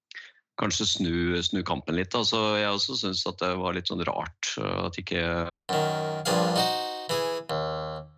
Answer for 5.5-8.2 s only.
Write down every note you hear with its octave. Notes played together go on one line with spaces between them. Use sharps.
F#2 D#3
A#1 G2 F3 G#4 F5
D#4 F#4 C5
E3 G#4
D#2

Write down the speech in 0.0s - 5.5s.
Kanskje snu, snu kampen litt. Så jeg også syns at det var litt sånn rart eh, at ikke